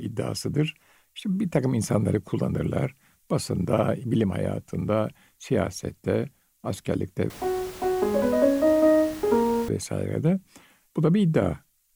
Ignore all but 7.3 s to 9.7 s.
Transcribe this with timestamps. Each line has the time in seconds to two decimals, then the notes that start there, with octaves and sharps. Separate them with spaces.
7.42 F#4
7.82 F#4
8.02 G#3 G#4
8.14 C#5
8.22 B3 B4
8.32 D#5
8.42 C#4 C#5
8.62 D#4 D#5
8.82 D#4 D#5
9.23 G#4
9.31 A#3 A#4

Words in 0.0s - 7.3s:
iddiasıdır. İşte bir takım insanları kullanırlar. Basında, bilim hayatında, siyasette, askerlikte